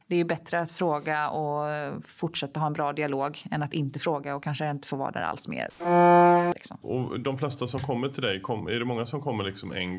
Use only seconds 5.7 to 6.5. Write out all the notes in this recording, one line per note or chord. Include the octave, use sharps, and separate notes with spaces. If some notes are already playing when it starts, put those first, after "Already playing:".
F3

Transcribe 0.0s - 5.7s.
Det är ju bättre att fråga och fortsätta ha en bra dialog än att inte fråga och kanske inte få vara där alls mer.